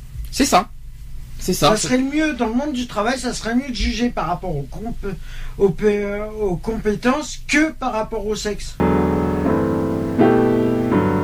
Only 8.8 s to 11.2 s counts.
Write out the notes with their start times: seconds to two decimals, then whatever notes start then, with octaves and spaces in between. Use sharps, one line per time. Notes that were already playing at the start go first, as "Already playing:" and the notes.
Already playing: E1 E2 D3 F#3
9.45 G2 E3 A3 C4 E4
10.18 B2 A3 E4 G4
10.91 G2 D3 F#3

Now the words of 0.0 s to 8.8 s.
C'est ça. C'est Ça, ça. serait le mieux dans le monde du travail, ça serait mieux de juger par rapport aux, aux compétences que par rapport au sexe.